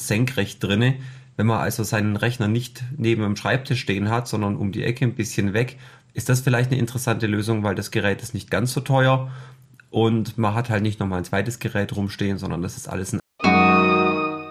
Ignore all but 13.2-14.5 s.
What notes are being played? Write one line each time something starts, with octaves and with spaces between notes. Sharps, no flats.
F#2 D#3 G#3 F#4 D#6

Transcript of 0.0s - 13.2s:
senkrecht drinne. Wenn man also seinen Rechner nicht neben dem Schreibtisch stehen hat, sondern um die Ecke ein bisschen weg, ist das vielleicht eine interessante Lösung, weil das Gerät ist nicht ganz so teuer und man hat halt nicht nochmal ein zweites Gerät rumstehen, sondern das ist alles in